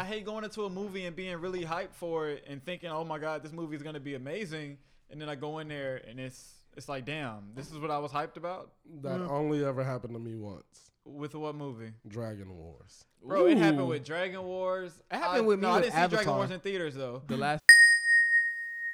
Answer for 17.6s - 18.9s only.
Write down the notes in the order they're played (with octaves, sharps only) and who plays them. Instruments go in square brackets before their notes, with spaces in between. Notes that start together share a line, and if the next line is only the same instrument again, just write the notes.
[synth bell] A#6